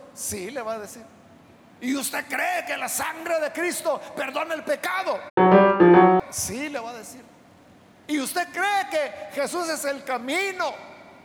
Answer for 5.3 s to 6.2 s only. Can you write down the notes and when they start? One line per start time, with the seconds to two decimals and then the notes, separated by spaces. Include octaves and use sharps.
5.37 F#3
5.51 G3
5.80 F3
5.94 F#3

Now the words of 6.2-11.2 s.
Sí, le va a decir. ¿Y usted cree que Jesús es el camino?